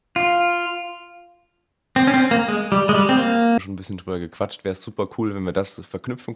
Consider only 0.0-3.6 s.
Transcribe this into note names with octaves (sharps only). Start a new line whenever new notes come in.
F4
C4
C#4
C4
A#3
G#3
G3
G#3
G3
C4
A#3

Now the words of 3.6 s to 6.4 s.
schon ein bisschen drüber gequatscht, wäre es super cool, wenn wir das verknüpfen